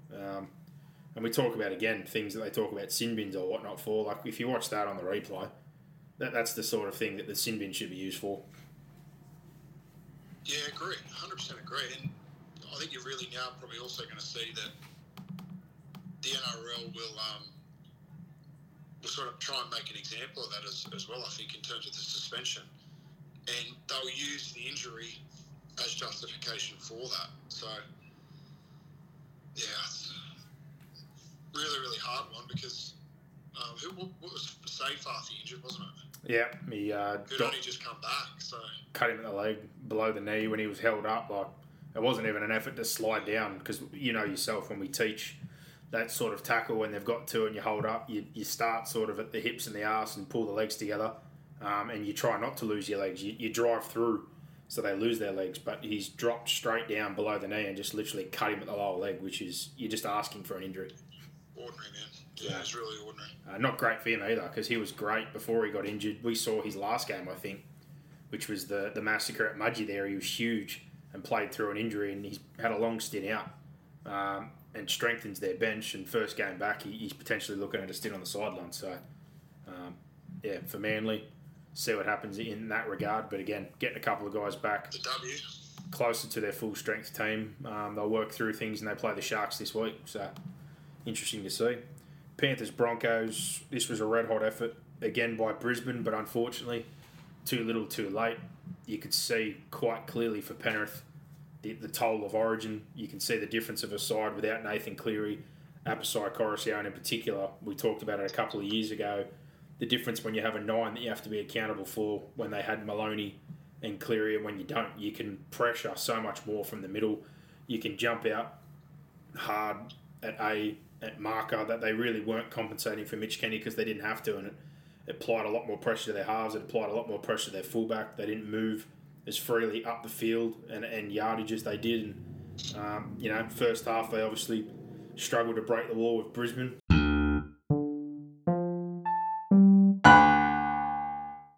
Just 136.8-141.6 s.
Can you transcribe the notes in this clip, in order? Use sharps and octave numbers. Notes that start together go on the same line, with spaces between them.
D2
D3
F3
A5
G3
D2 B5 F#6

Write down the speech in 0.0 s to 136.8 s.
Um, and we talk about again things that they talk about sin bins or whatnot for. Like if you watch that on the replay, that, that's the sort of thing that the sin bin should be used for. Yeah, agree. 100% agree. And I think you're really now probably also going to see that the NRL will um, will sort of try and make an example of that as, as well, I think, in terms of the suspension. And they'll use the injury as justification for that. So, yeah, it's a really, really hard one because um, who what was Seyfarth injured, wasn't it? Yeah, he uh, Who'd only just come back. So, cut him in the leg below the knee when he was held up. Like it wasn't even an effort to slide down because you know yourself when we teach that sort of tackle when they've got two and you hold up, you, you start sort of at the hips and the arse and pull the legs together, um, and you try not to lose your legs. You, you drive through so they lose their legs, but he's dropped straight down below the knee and just literally cut him at the lower leg, which is you're just asking for an injury. ordinary, man. Yeah, Yeah. it's really ordinary. Uh, not great for him either because he was great before he got injured. We saw his last game, I think, which was the the massacre at Mudgee. There, he was huge and played through an injury, and he's had a long stint out um, and strengthens their bench. And first game back, he, he's potentially looking at a stint on the sideline. So, um, yeah, for Manly, see what happens in that regard. But again, getting a couple of guys back closer to their full strength team. Um, they'll work through things and they play the Sharks this week. So interesting to see. Panthers Broncos. This was a red hot effort again by Brisbane, but unfortunately, too little, too late. You could see quite clearly for Penrith the, the toll of Origin. You can see the difference of a side without Nathan Cleary, Apisai Koroisau in particular. We talked about it a couple of years ago. The difference when you have a nine that you have to be accountable for when they had Maloney and Cleary, and when you don't, you can pressure so much more from the middle. You can jump out hard at A at marker that they really weren't compensating for Mitch Kenny because they didn't have to, and it applied a lot more pressure to their halves. It applied a lot more pressure to their fullback. They didn't move as freely up the field and, and yardage as they did. And um, you know, first half they obviously struggled to break the wall with Brisbane.